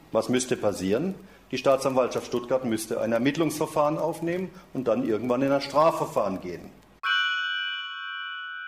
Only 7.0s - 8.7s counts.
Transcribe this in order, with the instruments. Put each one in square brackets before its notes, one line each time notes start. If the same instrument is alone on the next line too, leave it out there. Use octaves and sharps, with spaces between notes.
[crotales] C#6 E6 F#6 G6 D7 F#7